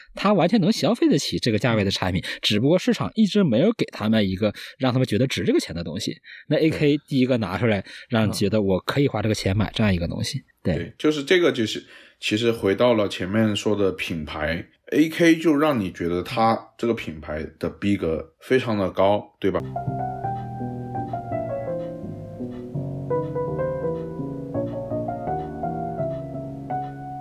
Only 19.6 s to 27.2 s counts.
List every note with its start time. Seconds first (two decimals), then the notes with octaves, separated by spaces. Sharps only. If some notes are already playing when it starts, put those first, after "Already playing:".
Already playing: C2
19.76 F5
19.87 C2
19.99 F#5
20.23 E1 G5
20.60 B2
20.95 A#1 G5
21.13 F5
21.31 A#1 E5
21.49 C#5
21.67 E3 C5
22.03 G#1
22.39 B2
22.74 F#1
23.10 D#3 B4
23.35 B4
23.47 D#2
23.59 C5
23.82 E3 B4
24.19 C#3
24.54 A#1 C#5
24.73 C#5
24.90 A#1 D#5
25.08 F5
25.27 D#2 F#5
25.63 E3 F5
25.98 C#2 E5
26.34 C#3 E5
26.70 C#3 F#5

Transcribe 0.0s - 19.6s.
他完全能消费得起这个价位的产品，只不过市场一直没有给他们一个让他们觉得值这个钱的东西。那 AK 第一个拿出来，让你觉得我可以花这个钱买这样一个东西。对，就是这个，就是 其实回到了前面说的品牌，AK 就让你觉得它这个品牌的逼格非常的高，对吧？